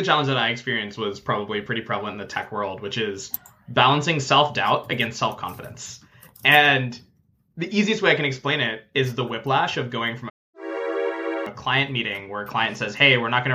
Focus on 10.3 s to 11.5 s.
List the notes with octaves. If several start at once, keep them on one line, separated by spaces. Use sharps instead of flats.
E4 G4 A#4 C#5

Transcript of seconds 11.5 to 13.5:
a client meeting where a client says, "Hey, we're not going